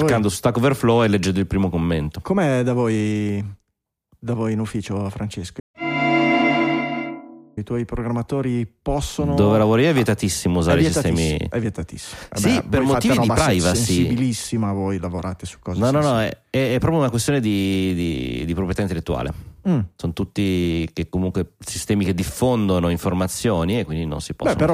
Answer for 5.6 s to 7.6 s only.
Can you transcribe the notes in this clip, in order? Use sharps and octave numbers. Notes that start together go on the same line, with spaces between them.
D3 B3 C#4 E4 F5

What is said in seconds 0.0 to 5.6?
cercando su Stack Overflow e leggendo il primo commento Com'è da voi, da voi in ufficio, Francesco?